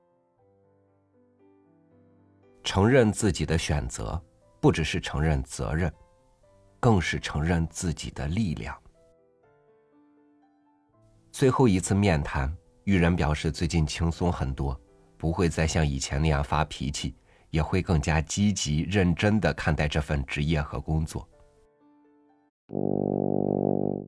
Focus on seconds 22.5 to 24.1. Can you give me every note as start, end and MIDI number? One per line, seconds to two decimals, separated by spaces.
22.71 23.99 31